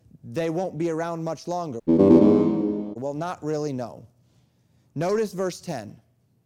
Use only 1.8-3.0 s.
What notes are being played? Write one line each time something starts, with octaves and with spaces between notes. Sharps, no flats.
E2
G2
E2
G#2